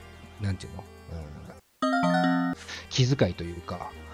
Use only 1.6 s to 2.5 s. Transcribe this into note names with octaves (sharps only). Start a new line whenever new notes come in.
C4 D#5 D#6
F5 F6
F3 D#5 D#6
A6
F#5 F#6
C4